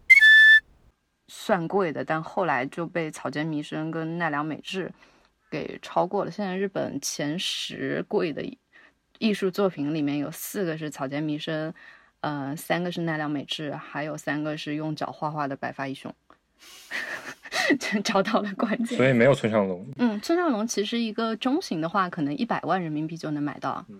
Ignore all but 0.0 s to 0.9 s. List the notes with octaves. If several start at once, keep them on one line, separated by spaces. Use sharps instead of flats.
C7
C#7
A6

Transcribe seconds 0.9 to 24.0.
算贵的，但后来就被草间弥生跟奈良美智给超过了。现在日本前十贵的艺术作品里面有四个是草间弥生，呃，三个是奈良美智，还有三个是用脚画画的白发一雄。找到了关键，所以没有村上隆。嗯，村上隆其实一个中型的话，可能一百万人民币就能买到，